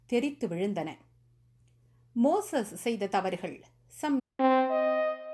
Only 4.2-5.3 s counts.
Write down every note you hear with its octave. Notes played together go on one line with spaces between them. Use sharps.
C4
D#5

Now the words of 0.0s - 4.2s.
தெரித்து விழுந்தன. மோசஸ் செய்த தவறுகள் சம்